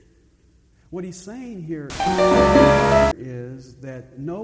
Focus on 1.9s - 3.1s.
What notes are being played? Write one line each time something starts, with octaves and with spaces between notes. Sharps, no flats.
G5
F#3
D5
C#2
D5
C#3 D5
C#2
E5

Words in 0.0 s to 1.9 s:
What he's saying here